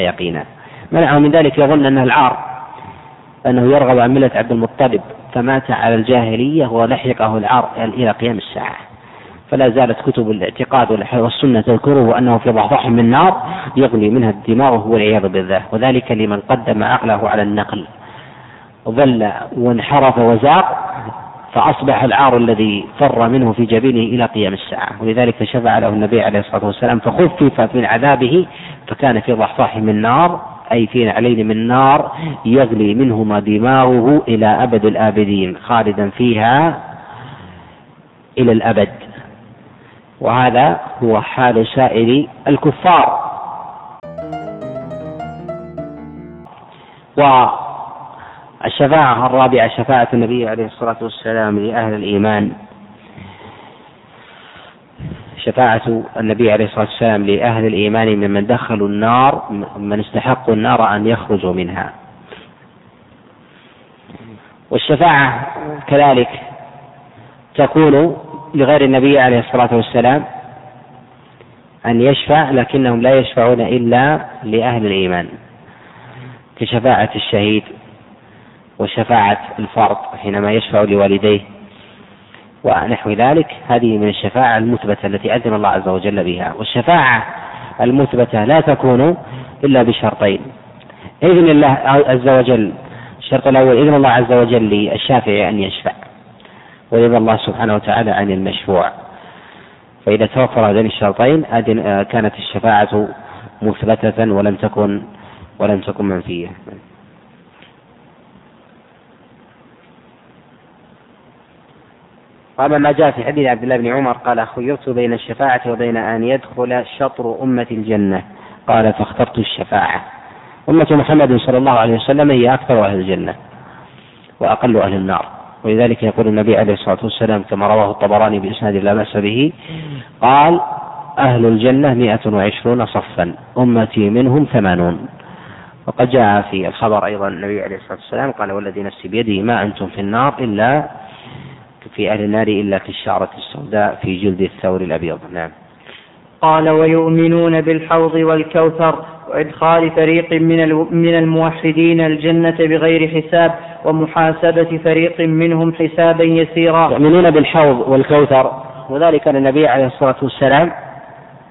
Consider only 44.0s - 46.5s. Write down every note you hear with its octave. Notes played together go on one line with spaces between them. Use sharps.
E2 D5
D#3 E5
F5
G#3
E5
C3 D#5
E5
E2
D#5
D#3 D#5
D#2 F5
F3
E5
D#2
D3 E5
D#2
F3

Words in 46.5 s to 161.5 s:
والشفاعة الرابعة شفاعة النبي عليه الصلاة والسلام لأهل الإيمان. شفاعة النبي عليه الصلاة والسلام لأهل الإيمان ممن دخلوا النار من استحقوا النار أن يخرجوا منها. والشفاعة كذلك تكون لغير النبي عليه الصلاة والسلام أن يشفع لكنهم لا يشفعون إلا لأهل الإيمان كشفاعة الشهيد وشفاعة الفرد حينما يشفع لوالديه ونحو ذلك. هذه من الشفاعة المثبتة التي أذن الله عز وجل بها والشفاعة المثبتة لا تكون إلا بشرطين. إذن الله عز وجل الشرط الأول إذن الله عز وجل للشافع أن يشفع وإذن الله سبحانه وتعالى عن المشفوع. فإذا توفر هذين الشرطين آه، كانت الشفاعة مثبتة ولم تكن ولم تكن منفية. وأما ما جاء في حديث عبد الله بن عمر قال خيرت بين الشفاعة وبين أن يدخل شطر أمة الجنة. قال فاخترت الشفاعة. أمة محمد صلى الله عليه وسلم هي أكثر أهل الجنة وأقل أهل النار. ولذلك يقول النبي عليه الصلاة والسلام كما رواه الطبراني بإسناد لا بأس به قال أهل الجنة مئة وعشرون صفا أمتي منهم ثمانون. وقد جاء في الخبر أيضا النبي عليه الصلاة والسلام قال والذي نفسي بيده ما أنتم في النار إلا في أهل النار إلا كالشعرة السوداء في جلد الثور الأبيض. نعم. قال ويؤمنون بالحوض والكوثر وإدخال فريق من من الموحدين الجنة بغير حساب ومحاسبة فريق منهم حسابا يسيرا. يؤمنون بالحوض والكوثر وذلك أن النبي عليه الصلاة والسلام